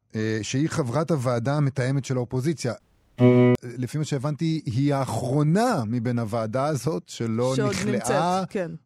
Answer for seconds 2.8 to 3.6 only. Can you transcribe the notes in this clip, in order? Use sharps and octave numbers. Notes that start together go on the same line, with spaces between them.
B2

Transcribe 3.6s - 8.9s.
לפי מה שהבנתי, היא האחרונה מבין הוועדה הזאת שלא שעוד נכלאה, נמצאת, כן.